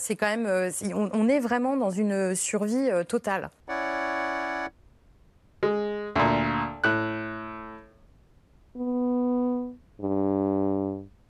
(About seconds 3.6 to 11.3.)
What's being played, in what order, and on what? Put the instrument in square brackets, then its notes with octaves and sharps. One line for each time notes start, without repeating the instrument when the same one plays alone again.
[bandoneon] C#4 E4 C#5 D5 F#5
[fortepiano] G#3
D2 A#2
A2 F#6
[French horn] B3
G2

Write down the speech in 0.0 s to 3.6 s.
C'est quand même, euh, on, on est vraiment dans une survie euh, totale.